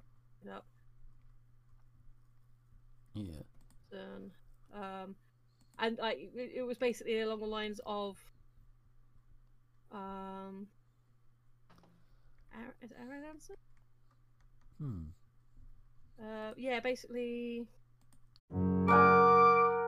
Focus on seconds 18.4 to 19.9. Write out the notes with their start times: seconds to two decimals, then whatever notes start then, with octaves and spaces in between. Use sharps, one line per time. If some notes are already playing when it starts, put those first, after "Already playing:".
18.52 F#2 C#3
18.88 A#4 F#5 G#5 D6